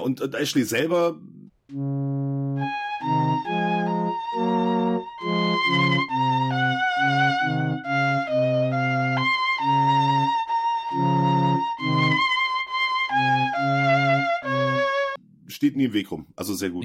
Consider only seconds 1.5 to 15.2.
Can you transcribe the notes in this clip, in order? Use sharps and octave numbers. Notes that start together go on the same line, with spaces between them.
C#3
G#5
C3 D#3 A#5
F3 G#3 G#5
A#5
F#3 A#3
F3 G#3 C6
C#3 F3
C3 A#5
F#5
C#3
C3 D#3
C#3 F5
C3 D#5
F5
C6
C#3 A#5
A#5
C#3 F3 A#5
C3 D#3 C6
C6
C3 G#5
C#3 F5
C3 C#5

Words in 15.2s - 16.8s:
steht nie im Weg rum. Also sehr gut.